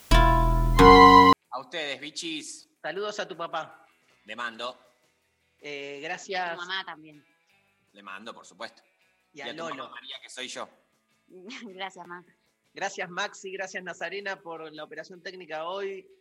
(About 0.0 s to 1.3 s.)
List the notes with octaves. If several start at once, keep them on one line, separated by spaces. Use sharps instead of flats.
E1 E4 F4
F#2 B5 C6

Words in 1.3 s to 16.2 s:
A ustedes, bichis. Saludos a tu papá. Le mando, Eh, Y a gracias. tu mamá también. le mando, por supuesto. Y a tu Lolo. mamá María, que soy yo. Gracias, mamá. Gracias Maxi, gracias Nazarena por la operación técnica hoy.